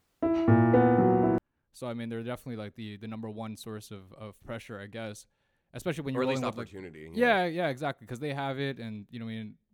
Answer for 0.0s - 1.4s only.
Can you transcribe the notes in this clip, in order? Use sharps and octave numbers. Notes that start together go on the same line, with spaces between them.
E4
A#2
B3
F#3
E4